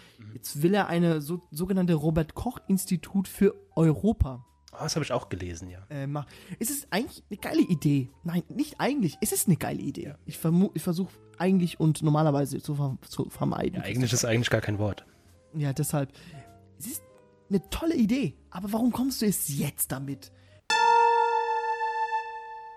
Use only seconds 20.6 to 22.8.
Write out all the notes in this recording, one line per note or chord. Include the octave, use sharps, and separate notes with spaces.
A#4 A5